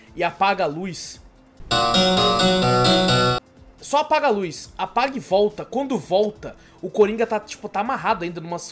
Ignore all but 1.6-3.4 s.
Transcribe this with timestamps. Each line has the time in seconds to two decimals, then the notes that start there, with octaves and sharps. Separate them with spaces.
1.71 A#2 F#4
1.94 F#3 A#4
2.17 A#2 G#4
2.39 F#3 F#4
2.62 B2
2.85 F#3 E4
3.08 B2 F#4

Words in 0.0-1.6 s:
e apaga a luz.